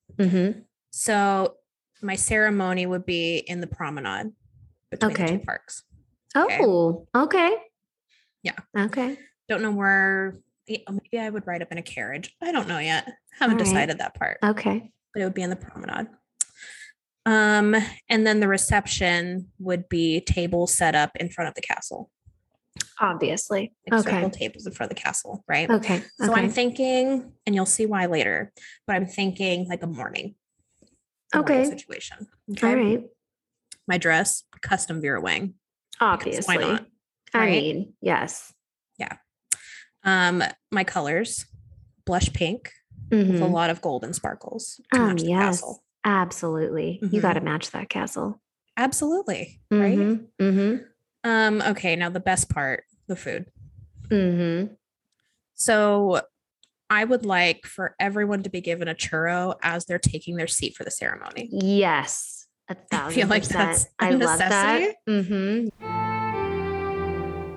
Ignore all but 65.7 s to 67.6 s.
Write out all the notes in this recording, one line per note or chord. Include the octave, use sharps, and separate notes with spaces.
A2 F3 A4
F2 D3 F3 G4
E2 D3 F3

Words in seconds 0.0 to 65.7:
hmm So my ceremony would be in the promenade between the Okay. two parks. Okay. Oh, okay. Yeah. Okay. Don't know where. Yeah, Maybe I would ride up in a carriage. I don't know yet. Haven't right. decided that part. Okay. but it would be in the promenade. Um, and then the reception would be tables set up in front of the castle. Obviously. Like Okay. circle tables in front of the castle, right? Okay. So okay. I'm thinking, and you'll see why later, but I'm thinking like a morning. a morning Okay. Situation. Okay. All right. My dress, custom Vera Wang. Obviously. Why not? I right? mean, yes. Um, my colors, blush pink with a Mhm. lot of golden sparkles Um, yes. Absolutely. You Mhm. got to match that castle. Absolutely. Right. Mm-hmm. Mm-hmm. Um, okay, now the best part, the food. Mm-hmm. So I would like for everyone to be given a churro as they're taking their seat for the ceremony Yes. A I thousand I feel like percent. that's a I love that. necessity. Mm-hmm.